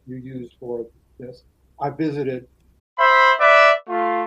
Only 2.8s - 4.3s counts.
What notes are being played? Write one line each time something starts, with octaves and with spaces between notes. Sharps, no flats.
C5 E5 B5
B4 D5 E5
A3 F4